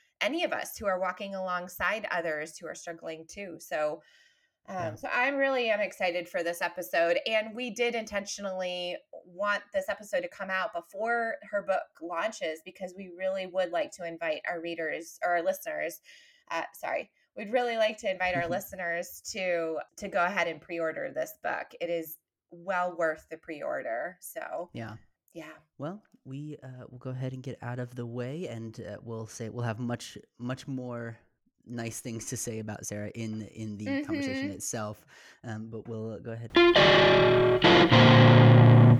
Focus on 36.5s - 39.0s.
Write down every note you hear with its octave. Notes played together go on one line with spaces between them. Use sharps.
F4
F#4 G#4 D5 D#5
F#3 E4 F4 A4 B4 D#5
A#2 D3 A#3 F#4 C5 A#5